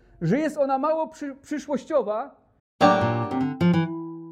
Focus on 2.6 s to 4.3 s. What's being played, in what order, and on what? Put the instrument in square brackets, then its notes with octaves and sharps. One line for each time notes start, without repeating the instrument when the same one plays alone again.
[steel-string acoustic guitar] A2 [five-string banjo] F#3 A#3 D4 G4
[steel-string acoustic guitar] A#2
C3
D3
F3
E3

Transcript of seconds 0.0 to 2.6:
że jest ona mało przy przyszłościowa